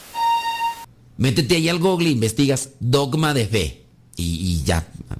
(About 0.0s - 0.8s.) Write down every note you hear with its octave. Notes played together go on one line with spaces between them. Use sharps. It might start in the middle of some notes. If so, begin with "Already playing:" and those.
A#5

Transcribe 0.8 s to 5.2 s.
Métete ahí al Google e investigas dogma de fe. Y, y ya.